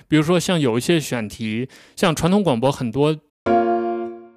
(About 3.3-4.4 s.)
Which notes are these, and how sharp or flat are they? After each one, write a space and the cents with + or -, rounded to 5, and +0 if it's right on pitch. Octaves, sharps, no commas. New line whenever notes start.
A#3 -15 F4 +0 C#5 +0